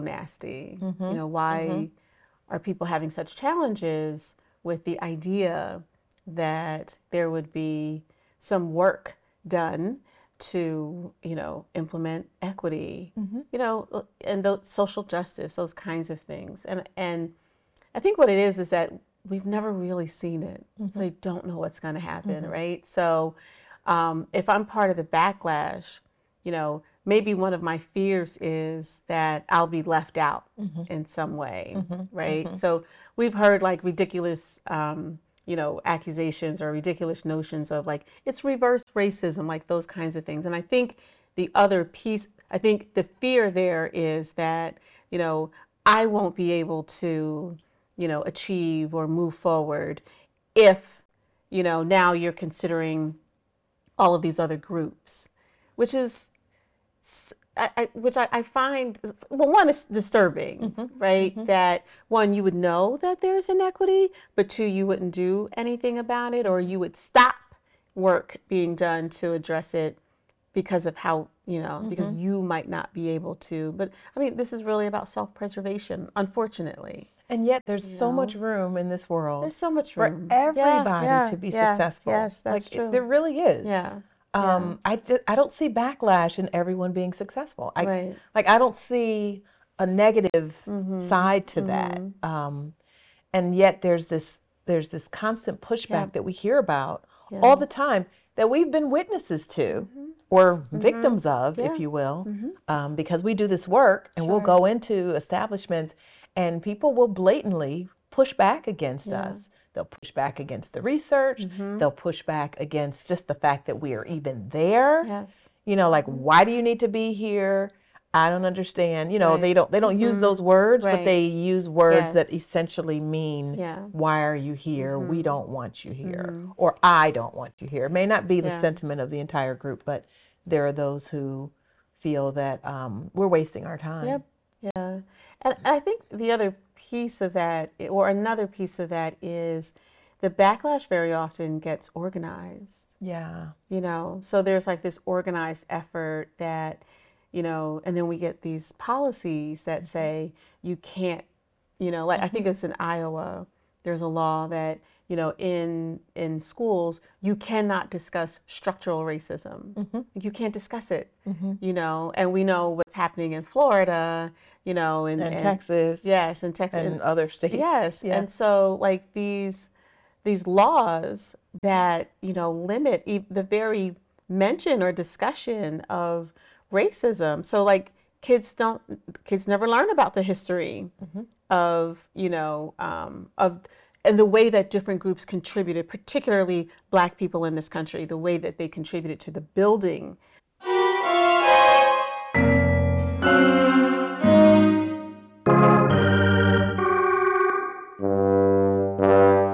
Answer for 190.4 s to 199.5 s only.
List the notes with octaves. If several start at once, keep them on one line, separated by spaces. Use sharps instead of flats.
F#4 G4 A#4 B5 D6
F4 E5 F5 C#6 F6
C5 C#5 D#5 G#5 B5 C#6
F1 A#3 B6
F#3 C4 C#4 F5 E6 F#6
G#2 D#4
C#3 F3 G#3 F4 G#4
G2 G3 A#4 G6
F#4 G4
G2
G2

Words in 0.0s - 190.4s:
nasty? You know, why are people having such challenges with the idea that there would be some work done to, you know, implement equity, mm-hmm. you know, and the social justice, those kinds of things. And and I think what it is is that we've never really seen it, so mm-hmm. they don't know what's going to happen, mm-hmm. right? So, um, if I'm part of the backlash, you know, maybe one of my fears is that I'll be left out in some way, right? So we've heard like ridiculous, um, you know, accusations or ridiculous notions of like it's reverse racism, like those kinds of things. And I think the other piece, I think the fear there is that you know I won't be able to, you know, achieve or move forward if you know now you're considering all of these other groups, which is I, I- which I, I find well one is disturbing mm-hmm. right? Mm-hmm. That one you would know that there's inequity but two you wouldn't do anything about it or you would stop work being done to address it because of how you know because mm-hmm. you might not be able to. But i mean this is really about self-preservation unfortunately. And yet there's so much room in this world there's so much room. For everybody yeah, to be yeah. successful. yes that's like, true. There really is. yeah Um, I just, I don't see backlash in everyone being successful. I Right. like I don't see a negative side to that. Um, and yet there's this there's this constant pushback that we hear about all the time that we've been witnesses to or victims of, if you will, um, because we do this work and we'll go into establishments and people will blatantly push back against us. They'll push back against the research. Mm-hmm. They'll push back against just the fact that we are even there. yes You know, like mm-hmm. why do you need to be here? I don't understand. You know, they don't they don't use mm-hmm. those words, but they use words that essentially mean Yeah. why are you here? We don't want you here. Or I don't want you here. It may not be the Yeah. sentiment of the entire group, but there are those who feel that um, we're wasting our time. Yep. Yeah. And I think the other piece of that, or another piece of that, is the backlash very often gets organized, Yeah. you know? So there's like this organized effort that, you know, and then we get these policies that mm-hmm. say you can't, you know, like I think mm-hmm. it's in Iowa, there's a law that, you know, in in schools, you cannot discuss structural racism. Mm-hmm. You can't discuss it, mm-hmm. you know, and we know what's happening in Florida, you know, and, And, Texas yes, in Texas, and other states. Yes, Yeah. and so like these these laws that you know limit e- the very mention or discussion of racism. So like kids don't kids never learn about the history mm-hmm. of you know um, of and the way that different groups contributed, particularly Black people in this country, the way that they contributed to the building